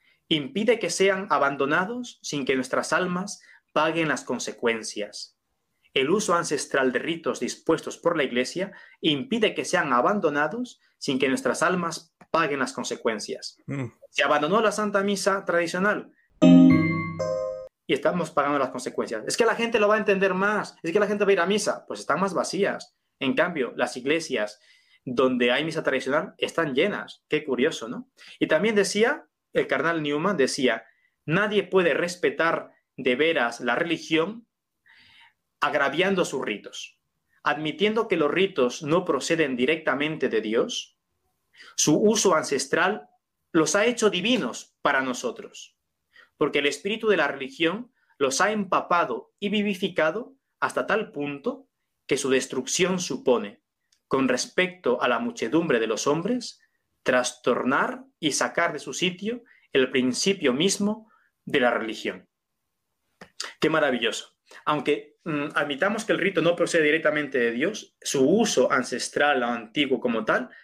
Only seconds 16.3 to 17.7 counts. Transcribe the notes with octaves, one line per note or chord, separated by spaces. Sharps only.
F3 C4 D#4 D#5
G2 E3 C#6 C7
C5 D#5